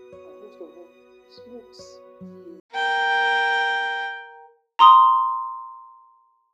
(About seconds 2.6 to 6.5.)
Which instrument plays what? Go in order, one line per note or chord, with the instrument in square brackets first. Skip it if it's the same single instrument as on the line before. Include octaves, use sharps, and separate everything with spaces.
[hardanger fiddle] A#4 G5
[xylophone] A#5 C6 D#6 G7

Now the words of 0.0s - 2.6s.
And most of all, smokes.